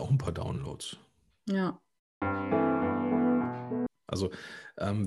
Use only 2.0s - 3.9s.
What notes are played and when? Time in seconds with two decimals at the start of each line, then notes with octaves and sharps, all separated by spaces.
2.22 G2 C4
2.51 E3 A3
2.81 G2 B3
3.11 E3 A3 B3
3.40 B2
3.70 A3 B3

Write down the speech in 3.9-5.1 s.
Also, ähm,